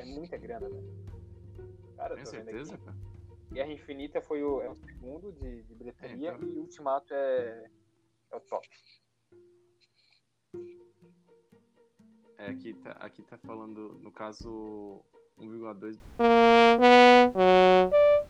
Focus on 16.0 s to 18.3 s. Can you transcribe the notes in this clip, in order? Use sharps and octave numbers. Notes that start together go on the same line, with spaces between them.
A#3
B3
F#3
D5